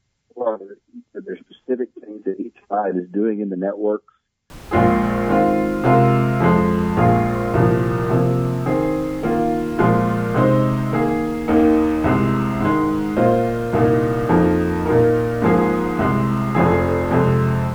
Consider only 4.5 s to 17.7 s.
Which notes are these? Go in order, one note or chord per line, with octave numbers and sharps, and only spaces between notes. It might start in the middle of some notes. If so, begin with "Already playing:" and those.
A#1 A#2 G#3 F4 G#4
D#3 G#3 C4 F4
C3 G#3 F4 A#4
F2 F3 G#3
A#1 A#2 G#3 F4 G#4
C2 A#2 F3
C3 F3 A#3
D#3 C4 G#4
D#3 A#3 F4
A#2 F3 G#3 F4
C3 G#3 D#4 C5
D#3 A#3 G#4
D#2 D#3 A#3 D#4
C2 C3 G#3
G#2 D#3 G#3
A#2 A#3 F4 C5 D#5
C2 A#2 A#3 D#4
F2 F3 A#3 D#4 A#4
A#2 A#3 D#4 A#4
G#2 F3 A#3 G#4
C2 C3 G#3
F1 F2 F3 C4 G#4
F2 C3 G#3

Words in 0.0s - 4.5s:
or are there specific things that each side is doing in the networks